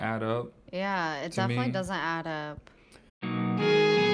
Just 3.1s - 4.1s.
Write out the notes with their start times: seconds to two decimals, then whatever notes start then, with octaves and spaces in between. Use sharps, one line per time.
3.22 B2 F#3 A#3 D#4 F#4
3.59 D#3 G#3 D#4 F#4 G#4 A#4
3.97 A#2 F#3 B3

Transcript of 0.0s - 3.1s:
add up. Yeah, it definitely me- doesn't add up.